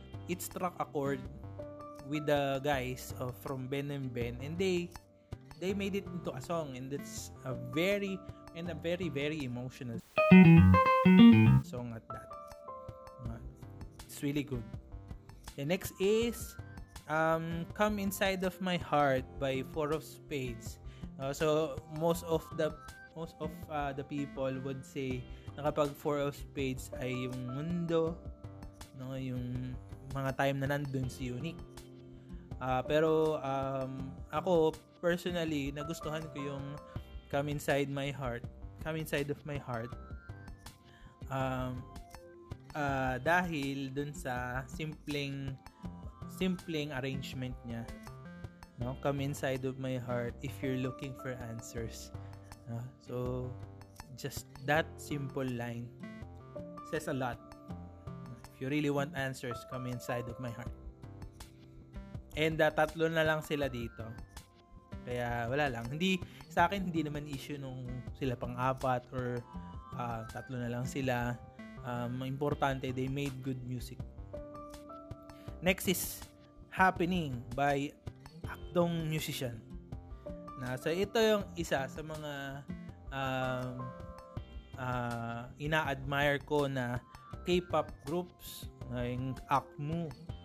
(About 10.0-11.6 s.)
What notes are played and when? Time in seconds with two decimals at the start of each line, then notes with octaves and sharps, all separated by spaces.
10.18 D#5
10.31 F#3
10.45 E3
10.57 F#2
10.74 C5
10.86 C5
11.05 F#3
11.19 A#3
11.32 A2
11.46 C2